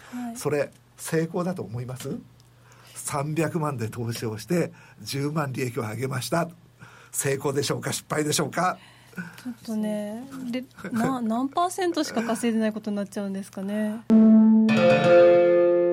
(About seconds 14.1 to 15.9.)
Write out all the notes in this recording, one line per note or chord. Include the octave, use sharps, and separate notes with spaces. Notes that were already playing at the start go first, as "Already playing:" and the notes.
Already playing: A3
D3
F3
D3
F3